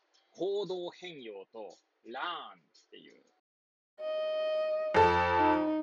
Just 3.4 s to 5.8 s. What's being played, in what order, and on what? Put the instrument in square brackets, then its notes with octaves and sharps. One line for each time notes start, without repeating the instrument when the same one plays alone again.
[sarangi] D#5
[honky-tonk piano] F2 A4
[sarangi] D#4